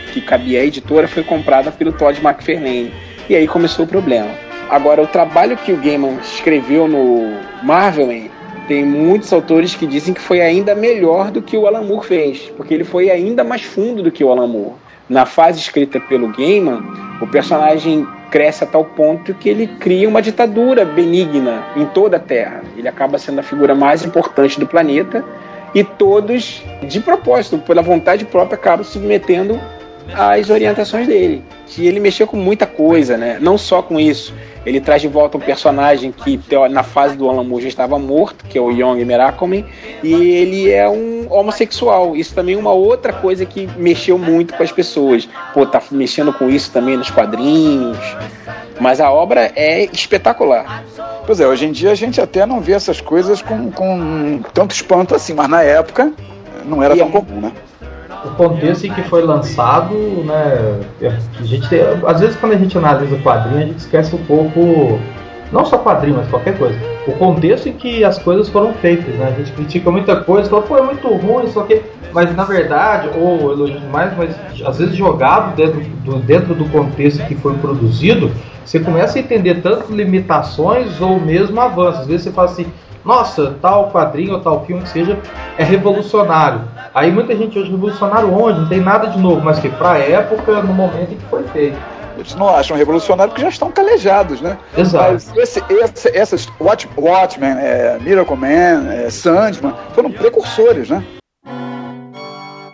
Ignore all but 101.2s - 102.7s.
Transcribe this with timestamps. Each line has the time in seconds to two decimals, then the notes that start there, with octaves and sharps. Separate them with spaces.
101.45 C3 B3 C#4 F4
102.12 D3 G3 C#6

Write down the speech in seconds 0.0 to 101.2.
que cabia à editora foi comprada pelo Todd McFarlane. E aí começou o problema. Agora, o trabalho que o Gaiman escreveu no Marvel, tem muitos autores que dizem que foi ainda melhor do que o Alan Moore fez, porque ele foi ainda mais fundo do que o Alan Moore. Na fase escrita pelo Gaiman, o personagem cresce a tal ponto que ele cria uma ditadura benigna em toda a Terra. Ele acaba sendo a figura mais importante do planeta e todos, de propósito, pela vontade própria, acabam submetendo às orientações dele. E ele mexeu com muita coisa, né? Não só com isso. Ele traz de volta um personagem que na fase do Alan Moore já estava morto, que é o Young Miracleman, e ele é um homossexual. Isso também é uma outra coisa que mexeu muito com as pessoas. Pô, tá mexendo com isso também nos quadrinhos. Mas a obra é espetacular. Pois é, hoje em dia a gente até não vê essas coisas com, com tanto espanto assim, mas na época não era e tão é... comum, né? O contexto em que foi lançado, né? A gente, às vezes quando a gente analisa o quadrinho, a gente esquece um pouco, não só quadrinho, mas qualquer coisa, o contexto em que as coisas foram feitas, né? A gente critica muita coisa, fala, pô, é muito ruim, só que, mas na verdade, ou elogio demais, mas às vezes jogado dentro do, dentro do contexto que foi produzido, você começa a entender tanto limitações ou mesmo avanços. Às vezes você fala assim, nossa, tal quadrinho ou tal filme que seja é revolucionário. Aí muita gente hoje revolucionário onde? Não tem nada de novo, mas que pra época, no momento em que foi feito. Eles não acham revolucionário porque já estão calejados, né? Exato. Mas esse, esse, essas Watch, Watchmen, é, Miracle Man, é, Sandman, foram precursores, né?